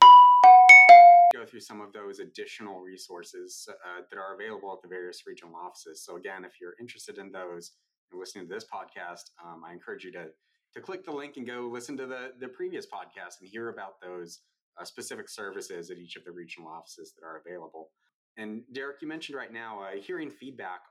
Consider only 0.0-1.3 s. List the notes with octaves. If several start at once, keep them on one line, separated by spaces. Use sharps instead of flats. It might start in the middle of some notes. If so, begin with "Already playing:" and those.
B5
F#5
C#7
F5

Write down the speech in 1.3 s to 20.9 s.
go through some of those additional resources uh, that are available at the various regional offices. So, again, if you're interested in those and listening to this podcast, um, I encourage you to to click the link and go listen to the, the previous podcast and hear about those uh, specific services at each of the regional offices that are available. And Derrick, you mentioned right now uh, hearing feedback